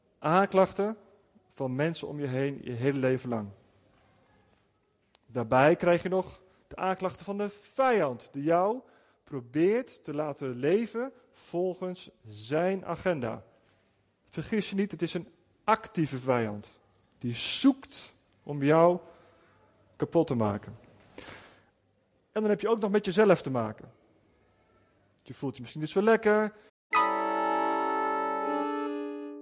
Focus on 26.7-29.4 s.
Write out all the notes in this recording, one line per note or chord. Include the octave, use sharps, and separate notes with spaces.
G3 C#4 E4 A4 A#5 B5 D#6 B6
D4 G#4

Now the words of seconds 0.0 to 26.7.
aanklachten van mensen om je heen je hele leven lang. Daarbij krijg je nog de aanklachten van de vijand, die jou probeert te laten leven volgens zijn agenda. Vergis je niet, het is een actieve vijand. Die zoekt om jou kapot te maken. En dan heb je ook nog met jezelf te maken. Je voelt je misschien niet zo lekker,